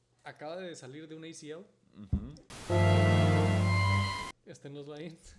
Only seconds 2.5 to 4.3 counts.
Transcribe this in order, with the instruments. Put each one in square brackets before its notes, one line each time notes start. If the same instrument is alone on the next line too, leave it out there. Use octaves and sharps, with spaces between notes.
[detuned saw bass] G2 [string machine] D#3 A3 [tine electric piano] F3 [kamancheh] E5 F5
[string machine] B5 [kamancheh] C6